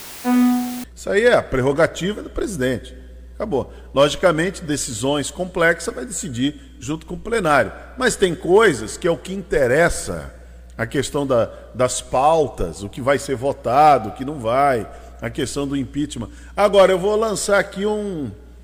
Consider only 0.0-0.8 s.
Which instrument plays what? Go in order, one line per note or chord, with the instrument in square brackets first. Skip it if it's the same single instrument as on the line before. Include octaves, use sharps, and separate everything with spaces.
[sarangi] B3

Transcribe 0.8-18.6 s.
Isso aí é a prerrogativa do presidente. Acabou. Logicamente, decisões complexas vai decidir junto com o plenário. Mas tem coisas que é o que interessa. A questão da, das pautas, o que vai ser votado, o que não vai, a questão do impeachment. Agora, eu vou lançar aqui um,